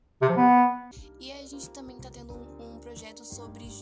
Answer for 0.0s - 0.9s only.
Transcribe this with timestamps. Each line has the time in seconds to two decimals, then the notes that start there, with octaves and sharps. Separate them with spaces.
0.22 C3
0.29 F3
0.37 B3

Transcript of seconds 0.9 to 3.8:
E a gente também está tendo um, um projeto sobre